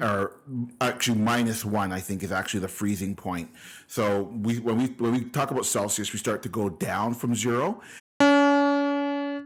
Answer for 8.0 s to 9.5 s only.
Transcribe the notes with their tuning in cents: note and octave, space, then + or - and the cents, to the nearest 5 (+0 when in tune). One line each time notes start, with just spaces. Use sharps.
C#4 +40